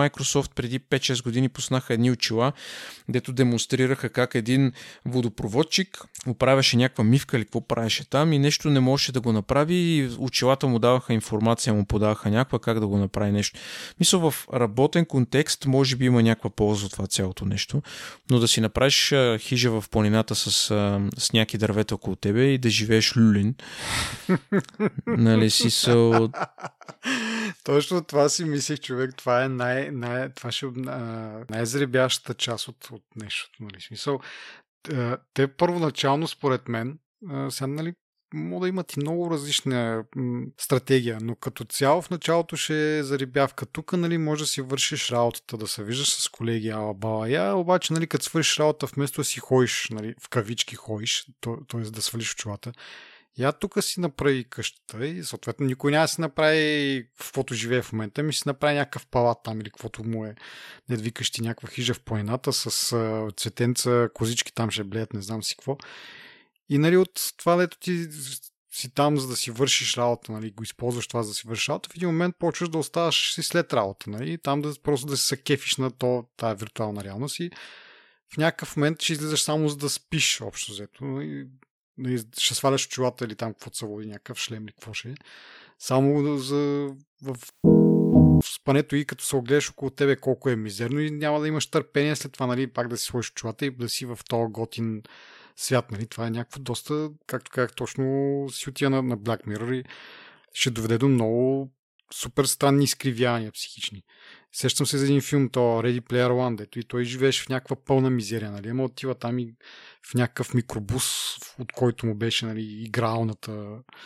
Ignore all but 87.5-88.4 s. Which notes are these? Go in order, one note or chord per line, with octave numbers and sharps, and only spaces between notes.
E3 G#3 B3 E4 A#4
E2 D#3 G#3 B3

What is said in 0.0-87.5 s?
Microsoft преди 5-6 години пуснаха едни очила, дето демонстрираха как един водопроводчик оправяше някаква мивка или какво правеше там и нещо не можеше да го направи и очилата му даваха информация, му подаваха някаква как да го направи нещо. Мисля, в работен контекст може би има някаква полза от това цялото нещо, но да си направиш хижа в планината с, с някакви дървета около тебе и да живееш люлин. нали си са... Точно това си мислих, човек. Това е най, най, това ще, най-зребящата част от, от нещото. Нали? Смисъл, те първоначално, според мен, сега, нали, мога да имат и много различна стратегия, но като цяло в началото ще е зарибявка. Тук, нали, може да си вършиш работата, да се виждаш с колеги, ала бала я, обаче, нали, като свършиш работа, вместо да си ходиш, нали, в кавички ходиш, т.е. да свалиш очилата, я тук си направи къщата и съответно никой няма да си направи каквото живее в момента, ми си направи някакъв палат там или каквото му е. Не викаш ти някаква хижа в планината с цветенца, козички там ще блеят, не знам си какво. И нали от това, дето ти си там, за да си вършиш работа, нали, го използваш това, за да си вършиш работа, в един момент почваш да оставаш си след работа, нали, там да просто да се кефиш на то, тая виртуална реалност и в някакъв момент ще излизаш само за да спиш общо взето. Нали, нали ще сваляш очилата или там каквото се води, някакъв шлем или какво ще е. Само за, в